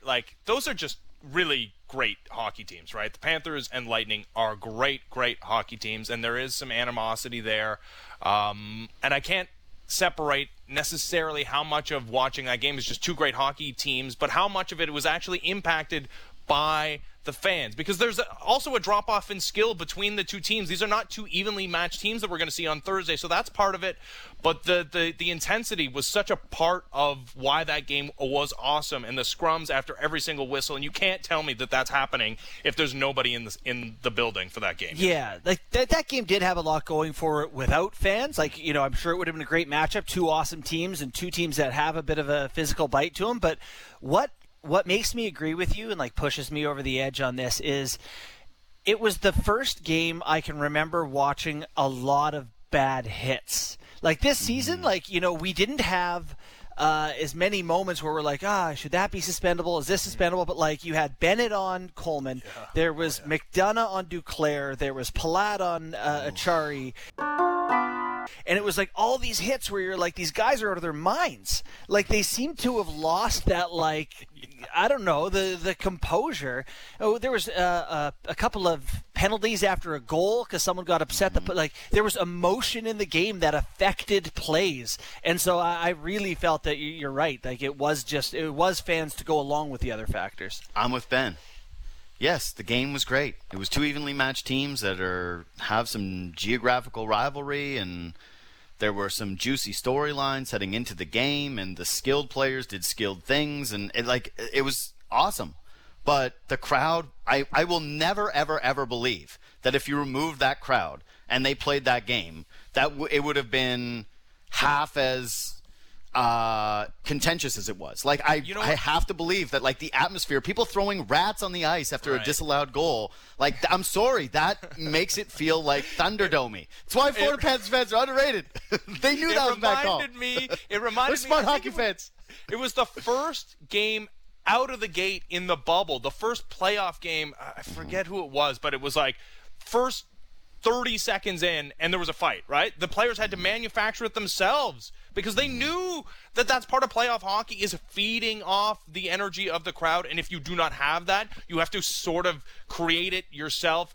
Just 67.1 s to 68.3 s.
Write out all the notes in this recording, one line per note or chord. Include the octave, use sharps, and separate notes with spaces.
D4 C#5
F4
B3 A5 B5 D6